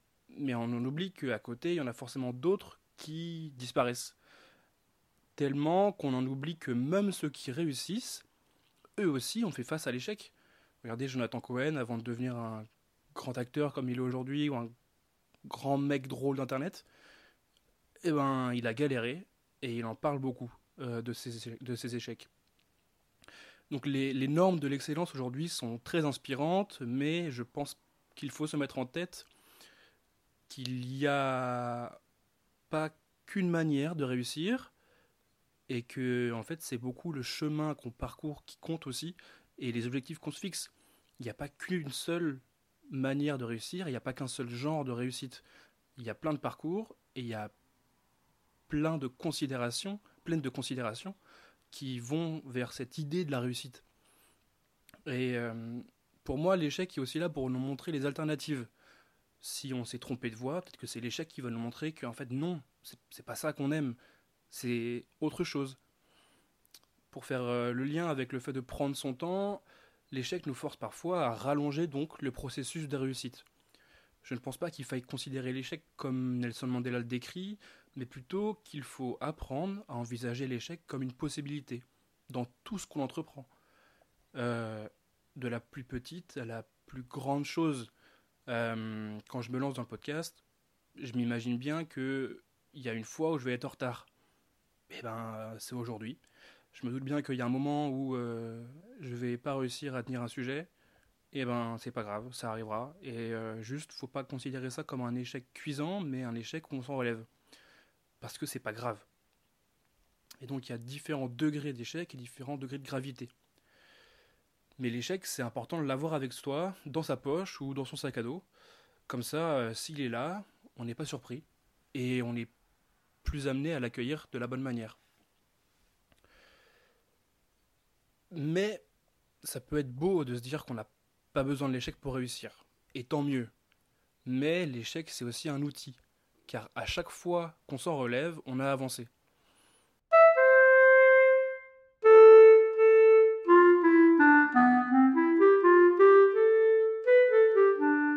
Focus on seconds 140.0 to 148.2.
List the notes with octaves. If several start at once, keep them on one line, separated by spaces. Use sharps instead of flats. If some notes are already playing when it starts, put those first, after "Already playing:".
E5
C5
A4
A4
F4
E4
D4
B3
C4
E4
G4
F4
G4
A4
B4
A4
G4
D4